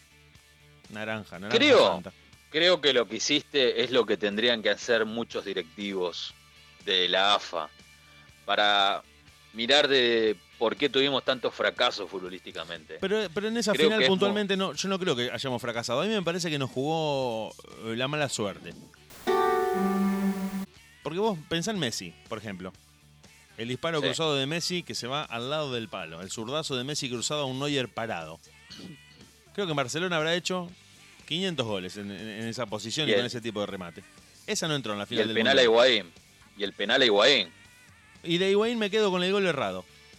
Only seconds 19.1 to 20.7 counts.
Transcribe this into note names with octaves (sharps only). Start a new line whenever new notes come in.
F#4 G4 A4
G3